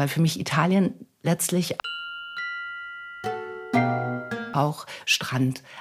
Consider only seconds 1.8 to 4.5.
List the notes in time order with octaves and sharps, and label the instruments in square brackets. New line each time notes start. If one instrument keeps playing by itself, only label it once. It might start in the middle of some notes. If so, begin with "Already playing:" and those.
[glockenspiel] F6 F7 F#7
F6 B6
[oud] F#4 A4
[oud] B2 D#4 G4 [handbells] B3 F5 C7 [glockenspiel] F6
[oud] A#3 [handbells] G#6